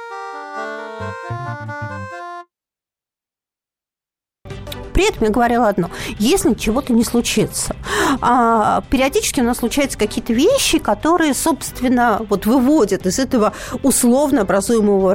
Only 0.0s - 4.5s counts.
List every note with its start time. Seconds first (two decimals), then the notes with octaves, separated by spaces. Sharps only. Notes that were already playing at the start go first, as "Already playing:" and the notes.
Already playing: A#4
0.11 G4
0.33 D4
0.56 A3
0.78 A#4
1.00 G2 C5
1.23 F4
1.30 A#2
1.39 C3
1.45 A#2 D4
1.60 A2
1.68 D4
1.81 A2
1.89 G2 C5
2.12 F4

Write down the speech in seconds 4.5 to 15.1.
при этом я говорила одно. Если чего-то не случится, а, периодически у нас случаются какие-то вещи, которые, собственно, вот выводят из этого условно образуемого